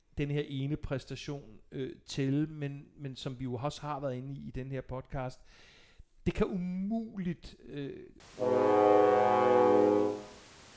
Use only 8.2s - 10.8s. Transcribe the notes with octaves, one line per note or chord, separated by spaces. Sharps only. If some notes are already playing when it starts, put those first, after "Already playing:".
G#2 B2